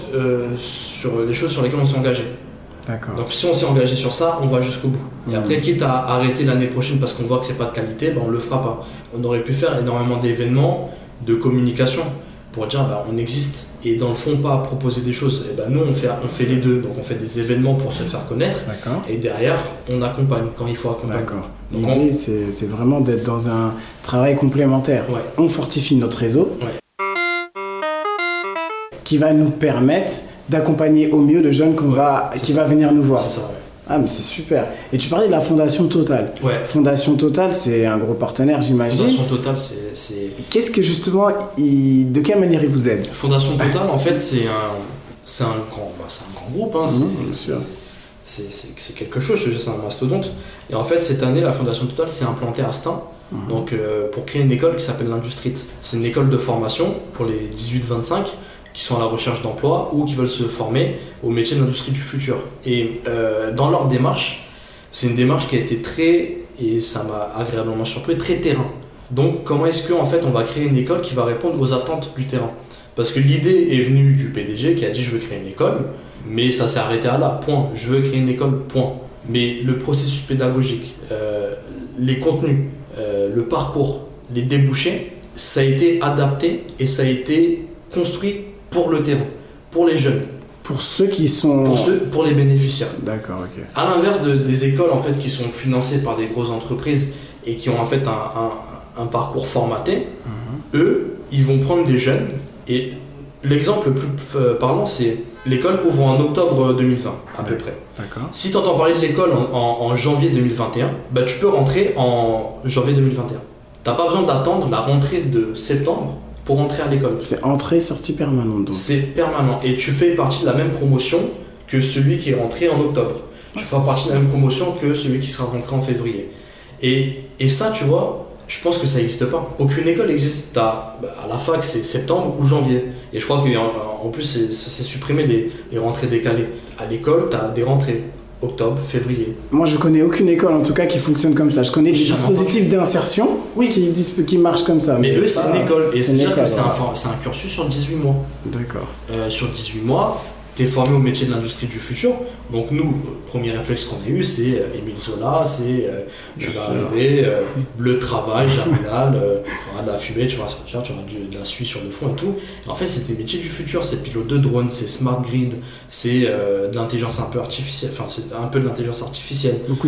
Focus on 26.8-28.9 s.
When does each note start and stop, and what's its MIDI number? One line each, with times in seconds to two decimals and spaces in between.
26.99 27.15 55
27.15 27.41 65
27.56 27.78 55
27.82 28.00 63
28.05 28.16 68
28.18 28.39 65
28.43 28.55 55
28.56 28.69 64
28.69 28.85 69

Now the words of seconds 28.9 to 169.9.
qui va nous permettre d'accompagner au mieux le jeune Ouais, va, qui ça. va venir nous voir. Ça. Ah, mais c'est super. Et tu parlais de la Fondation Total. Fondation Total, c'est un gros partenaire, j'imagine. Fondation Total, c'est- Qu'est-ce que justement, il- de quelle manière il vous aide? Fondation Total. En fait, c'est un c'est un grand bah, c'est un grand groupe. Hein, c'est- quelque chose, c'est un mastodonte. Et en fait, cette année, la Fondation Total s'est implantée à Stein Mhm. donc, euh, pour créer une école qui s'appelle l'Industrie. C'est une école de formation pour les 18-25 qui sont à la recherche d'emploi ou qui veulent se former au métier de l'industrie du futur. Et euh, dans leur démarche, c'est une démarche qui a été très, et ça m'a agréablement surpris, très terrain. Donc, comment est-ce qu'en en fait on va créer une école qui va répondre aux attentes du terrain? Parce que l'idée est venue du PDG qui a dit je veux créer une école, mais ça s'est arrêté à là, point. Je veux créer une école, point. Mais le processus pédagogique, euh, les contenus, euh, le parcours, les débouchés, ça a été adapté et ça a été construit pour le terrain, pour les jeunes, Pour ceux qui sont. pour, ceux, pour les bénéficiaires. D'accord, ok. À l'inverse de- des écoles en fait qui sont financées par des grosses entreprises et qui ont en fait un, un- un parcours formaté, Mhm. eux, ils vont prendre des jeunes et l'exemple le plus euh, parlant c'est l'école ouvre en octobre 2020 à peu près. D'accord. Si tu entends parler de l'école en, en- en janvier 2021, bah, tu peux rentrer en janvier 2021. T'as pas besoin d'attendre la rentrée de septembre pour rentrer à l'école. C'est entrée-sortie permanente donc. C'est permanent. Et tu fais partie de la même promotion que celui qui est rentré en octobre. Tu feras partie de la même promotion que celui qui sera rentré en février. Et, et ça, tu vois, je pense que ça n'existe pas. Aucune école n'existe. T'as- bah, À la fac, c'est septembre ou janvier. Et je crois qu'en en plus, c'est supprimé les, les rentrées décalées. À l'école, tu as des rentrées. Octobre, février. Moi, je connais aucune école en tout cas qui fonctionne comme ça. Je connais des dispositifs d'insertion Oui. qui, qui marchent comme ça. Mais eux, c'est une école. Et c'est-à-dire que un, c'est un cursus sur 18 mois. D'accord. Euh, sur 18 mois, tu es formé au métier de l'industrie du futur. Donc nous, le premier réflexe qu'on a eu, c'est euh, Émile Zola, c'est euh, tu Bien vas sûr. arriver, euh, bleu travail, germinal, euh, tu auras de la fumée, tu vas sortir, tu auras du- de la suie sur le fond et tout. Et en fait, c'est des métiers du futur, c'est pilote de drone, c'est smart grid, c'est euh, de l'intelligence un peu artificielle, enfin c'est un peu de l'intelligence artificielle, Beaucoup